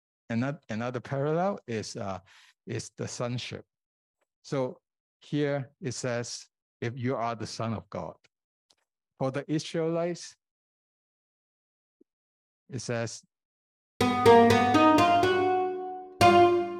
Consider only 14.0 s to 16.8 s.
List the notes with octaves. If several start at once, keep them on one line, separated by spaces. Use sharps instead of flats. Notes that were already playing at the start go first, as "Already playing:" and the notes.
B3
A#3
B3
D#4
F4
F#4
F4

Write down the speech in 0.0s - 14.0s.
another, another parallel is, uh, is the sonship. So here it says, if you are the son of God. For the Israelites, it says,